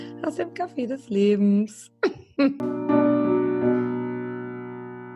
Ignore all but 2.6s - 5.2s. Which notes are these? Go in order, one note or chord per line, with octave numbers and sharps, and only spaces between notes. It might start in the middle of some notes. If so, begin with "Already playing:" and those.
Already playing: B2 F#3 D4
B2 D4
F#3
B2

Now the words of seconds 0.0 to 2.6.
aus dem Café des Lebens.